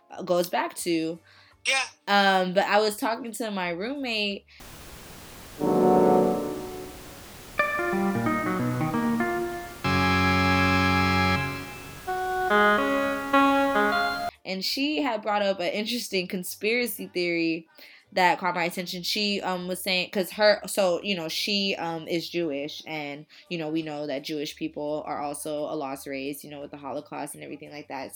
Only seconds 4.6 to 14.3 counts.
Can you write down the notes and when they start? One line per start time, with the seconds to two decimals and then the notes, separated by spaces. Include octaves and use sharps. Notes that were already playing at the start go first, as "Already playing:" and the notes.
5.60 G#1 D#2 B2 D3 F#3
7.59 D5
7.79 F4
7.93 G3
8.15 A#2
8.26 D#4
8.46 F#3
8.59 B2
8.81 D#3
8.94 A#3
9.20 F4
9.84 F#2 C#3 G#5 C6 D6 E6
12.07 F#4
12.50 G#3
12.78 C#4
13.33 C#4
13.75 G#3
13.92 F5